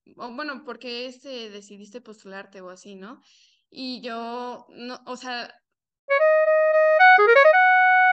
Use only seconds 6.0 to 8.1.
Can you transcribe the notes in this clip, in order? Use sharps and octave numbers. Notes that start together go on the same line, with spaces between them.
C#5
D#5
D#5
D#5
F#5
G#4
A#4
C#5
D#5
F#5